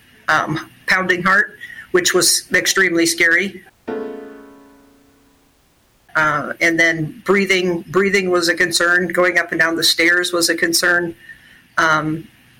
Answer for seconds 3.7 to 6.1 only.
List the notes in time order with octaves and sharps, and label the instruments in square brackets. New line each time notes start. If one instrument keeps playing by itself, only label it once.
[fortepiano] G#3 A3 B3 C#4 F4